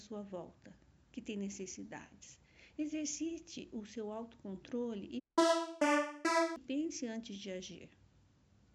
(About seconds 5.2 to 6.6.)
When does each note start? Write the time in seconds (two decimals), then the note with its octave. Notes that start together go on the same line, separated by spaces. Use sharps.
5.38 E4
5.81 D4
6.25 E4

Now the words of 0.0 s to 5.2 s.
sua volta que têm necessidades Exercite o seu autocontrole e